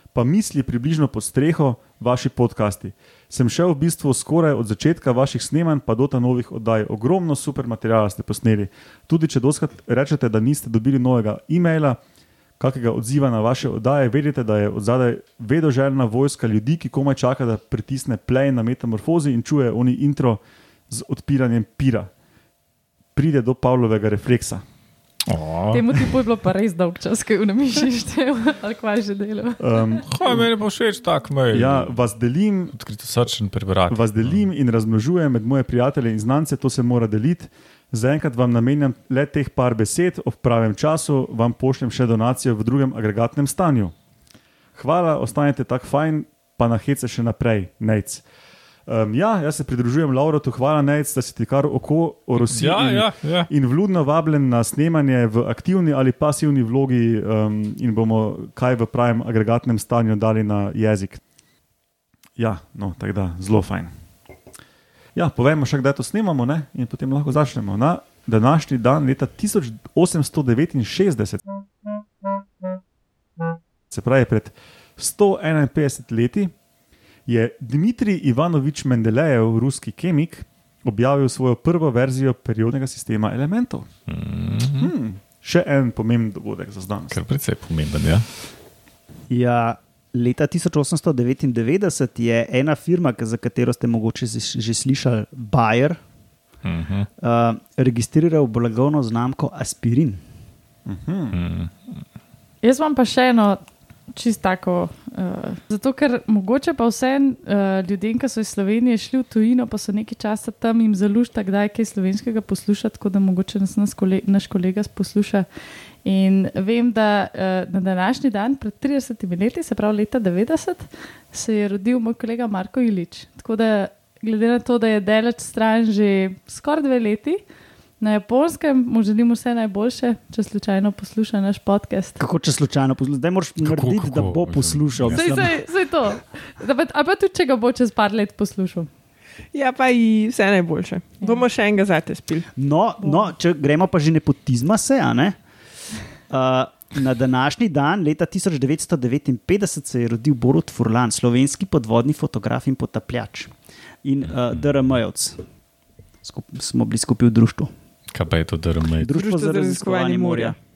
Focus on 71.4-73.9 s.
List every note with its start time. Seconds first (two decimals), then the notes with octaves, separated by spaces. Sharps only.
71.46 G3
71.85 G#3
72.24 G3
72.62 F#3
73.39 E3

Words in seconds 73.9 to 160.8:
se pravi pred 151 leti, je Dmitrij Ivanovič Mendelejev, ruski kemik, objavil svojo prvo verzijo periodnega sistema elementov. Mm, Hmm, še en pomemben dogodek za znanost. Kar precej pomemben, ja. Ja, leta 1899 je ena firma, za katero ste mogoče že, slišali, Bayer, Mhm, uh, registriral blagovno znamko Aspirin. Mhm. mhm. Jaz imam pa še eno čist tako. Uh, zato, ker mogoče pa vsem uh, ljudem, ki so iz Slovenije šli v tujino, pa so nekaj časa tam jim zalušta, kdaj kaj slovenskega poslušati, tako da mogoče nas, nas kole, naš kolega posluša. In vem, da uh, na današnji dan, pred 30 leti, se pravi leta 90, se je rodil moj kolega Marko Ilič. Tako da, glede na to, da je daleč stran že skoraj dve leti, Na japonskem mu želim vse najboljše, če slučajno posluša naš podcast. Kako če slučajno poslušaš? Zdaj moraš Kako, narediti, kako? da bo poslušal. Mislim, sej, sej to. Da pa- Ali pa tudi, če ga bo čez par let poslušal. Ja, pa i vse najboljše. Ja. Bomo še enega zate spili. No, no, če gremo pa že nepotizma se, a ne? Uh, na današnji dan, leta 1959, se je rodil Borut Furlan, slovenski podvodni fotograf in potapljač. In uh, DRM-jevc. Skup, smo bili skupaj v društvu. Kaj pa je to DRM? Društvo za raziskovanje morja.